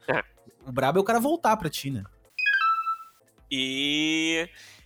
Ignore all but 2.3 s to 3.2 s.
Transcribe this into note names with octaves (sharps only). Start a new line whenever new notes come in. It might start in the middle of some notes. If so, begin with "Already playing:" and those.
D#7
G#6
G6
E6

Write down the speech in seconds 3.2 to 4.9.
E